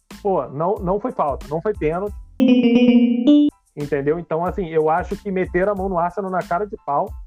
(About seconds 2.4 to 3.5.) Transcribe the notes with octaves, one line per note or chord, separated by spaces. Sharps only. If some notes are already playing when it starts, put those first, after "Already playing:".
Already playing: A3 A#3 C4
B3
A#3
B3
A#3
D4